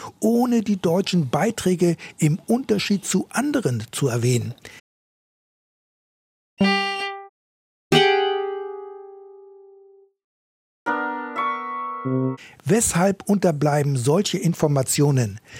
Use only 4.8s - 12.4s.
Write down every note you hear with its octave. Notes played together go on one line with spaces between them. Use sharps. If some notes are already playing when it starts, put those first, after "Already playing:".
G3 G4 F7
G4 G#4 F#5 G5
B3 D4 A#4
E5 C#6 D6
C3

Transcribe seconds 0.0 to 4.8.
ohne die deutschen Beiträge im Unterschied zu anderen zu erwähnen.